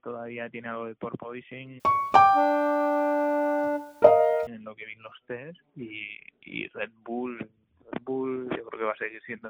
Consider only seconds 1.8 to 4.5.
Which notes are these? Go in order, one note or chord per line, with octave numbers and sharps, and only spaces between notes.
C#6
G5 D6
D4
A#4 D#5 F5